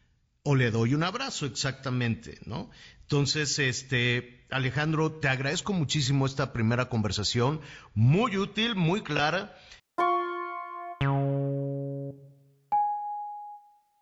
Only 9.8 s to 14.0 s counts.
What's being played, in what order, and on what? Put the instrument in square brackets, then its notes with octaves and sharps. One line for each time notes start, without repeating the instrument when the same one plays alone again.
[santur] F4 C6 C#6
[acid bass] C#3
[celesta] G#5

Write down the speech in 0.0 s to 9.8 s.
O le doy un abrazo, exactamente, ¿no? Entonces, este, Alejandro, te agradezco muchísimo esta primera conversación, muy útil, muy clara,